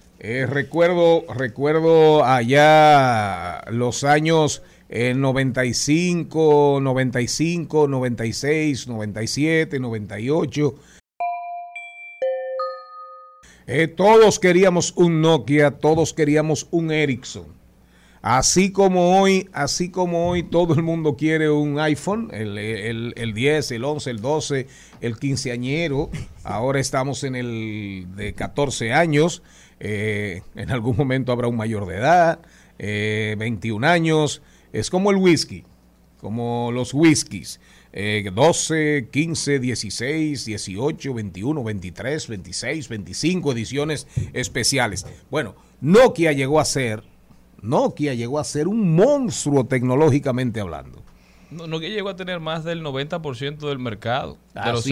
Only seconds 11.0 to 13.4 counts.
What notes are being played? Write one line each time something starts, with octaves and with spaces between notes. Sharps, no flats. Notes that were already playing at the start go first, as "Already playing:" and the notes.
F5
D7
C5
D#6